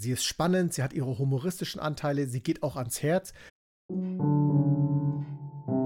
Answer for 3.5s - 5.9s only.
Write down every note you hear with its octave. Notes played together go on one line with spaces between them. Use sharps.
F#3
D3
C#3
C3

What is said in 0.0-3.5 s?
Sie ist spannend, sie hat ihre humoristischen Anteile, sie geht auch ans Herz.